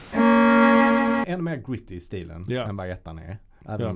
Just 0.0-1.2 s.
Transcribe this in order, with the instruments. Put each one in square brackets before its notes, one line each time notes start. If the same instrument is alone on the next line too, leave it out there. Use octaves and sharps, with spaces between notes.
[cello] A#3 C#4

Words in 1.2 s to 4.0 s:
ännu mer gritty i stilen Ja. än vad ettan är. Även Ja. om